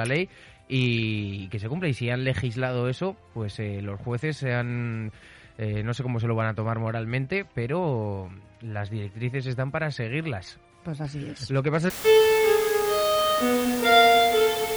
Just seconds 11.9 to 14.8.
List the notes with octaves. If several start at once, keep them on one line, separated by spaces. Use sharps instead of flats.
A4
G#4
D#5
B3
A#4 F5
A4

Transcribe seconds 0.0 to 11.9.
ley y, que se cumpla. Y si han legislado eso, pues los jueces se han eh, no sé cómo se lo van a tomar moralmente, pero las directrices están para seguirlas. Pues así es. Lo que pasa